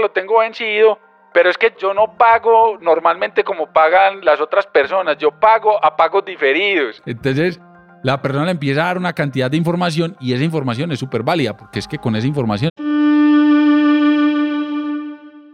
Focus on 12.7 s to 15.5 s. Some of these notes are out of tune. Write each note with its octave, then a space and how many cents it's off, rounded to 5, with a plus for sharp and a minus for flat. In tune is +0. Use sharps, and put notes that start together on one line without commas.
D4 +20